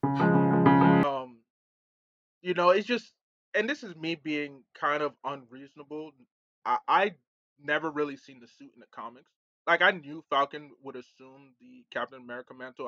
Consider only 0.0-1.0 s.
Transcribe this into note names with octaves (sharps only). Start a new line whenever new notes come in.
C#3
F3 G#3
C#3
F3 G#3
C#3
F3 G#3